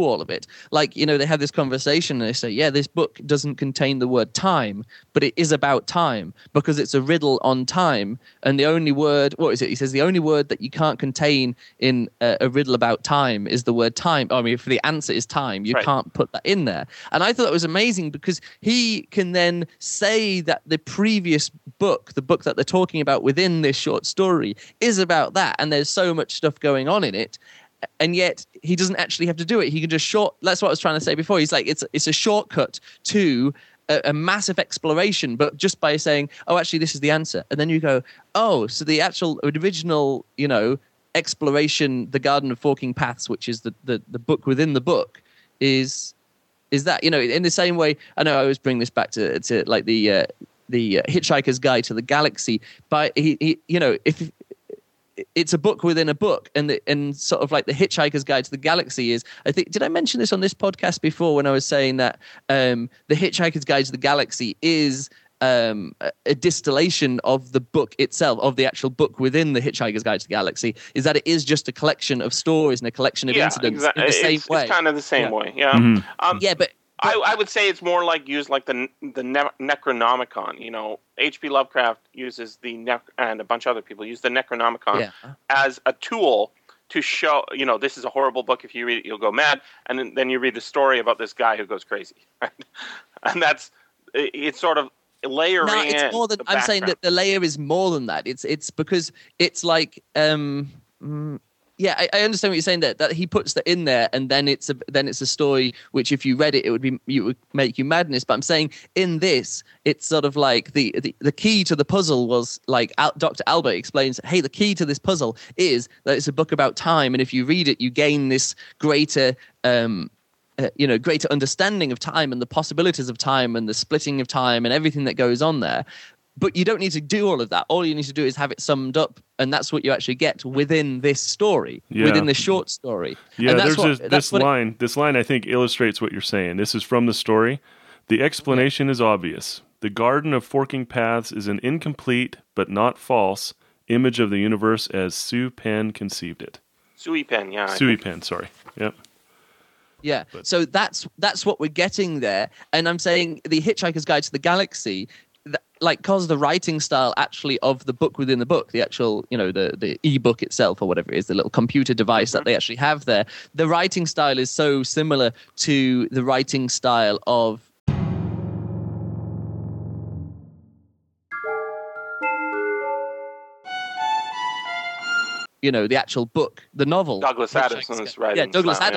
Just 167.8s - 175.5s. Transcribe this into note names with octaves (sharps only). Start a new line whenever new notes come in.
F2 A2 D#3 F#3
D6 F6 G#6 C7
A4 D#5 G5 G#5
F6
D#4 C5 A5 F6 C7 E7
G#4 D6 F#6 C7
C#5 A5
F#5
A5
B5
F5
F6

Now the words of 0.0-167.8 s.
all of it, like you know, they have this conversation and they say, "Yeah, this book doesn't contain the word time, but it is about time because it's a riddle on time." And the only word, what is it? He says the only word that you can't contain in a, a riddle about time is the word time. I mean, if the answer is time, you Right. can't put that in there. And I thought that was amazing because he can then say that the previous book, the book that they're talking about within this short story, is about that. And there's so much stuff going on in it. And yet he doesn't actually have to do it. He can just short. That's what I was trying to say before. He's like, it's it's a shortcut to a, a massive exploration, but just by saying, "Oh, actually, this is the answer," and then you go, "Oh, so the actual original, you know, exploration, the Garden of Forking Paths, which is the the, the book within the book, is is that you know in the same way i know i always bring this back to, to like the uh, the uh, hitchhiker's guide to the galaxy but he, he you know if it's a book within a book and the, and sort of like the hitchhiker's guide to the galaxy is i think did i mention this on this podcast before when i was saying that um, the hitchhiker's guide to the galaxy is um, a- a distillation of the book itself, of the actual book within the Hitchhiker's Guide to the Galaxy, is that it is just a collection of stories and a collection of yeah, incidents exactly. in the same way. it's kind of the same Yeah. way. Yeah. Mhm. Um, yeah, but I, I would say it's more like used like the the ne- Necronomicon. You know, H.P. Lovecraft uses the nec- and a bunch of other people use the Necronomicon yeah. as a tool to show. You know, this is a horrible book. If you read it, you'll go mad. And then, then you read the story about this guy who goes crazy. Right? and that's it- it's sort of layering. no, it's in more than I'm saying that the layer is more than that. It's it's because it's like um mm, yeah, I, I understand what you're saying. That that he puts that in there, and then it's a then it's a story which, if you read it, it would be you would make you madness. But I'm saying in this, it's sort of like the the, the key to the puzzle was like Al, Dr. Albert explains. Hey, the key to this puzzle is that it's a book about time, and if you read it, you gain this greater um, uh, you know greater understanding of time and the possibilities of time and the splitting of time and everything that goes on there but you don't need to do all of that all you need to do is have it summed up and that's what you actually get within this story Yeah. within the short story Yeah, and that's there's what, this, that's this what it- line. this line, I think, illustrates what you're saying. This is from the story. The explanation is obvious. The Garden of Forking Paths is an incomplete but not false image of the universe as Sue Penn conceived it. Sui Pen. Yeah. I Sui. Penn, sorry. Yep. Yeah. But- so that's that's what we're getting there, and I'm saying the Hitchhiker's Guide to the Galaxy, th- like, cause the writing style actually of the book within the book, the actual, you know, the the e-book itself or whatever it is, the little computer device that mm-hmm. they actually have there. The writing style is so similar to the writing style of.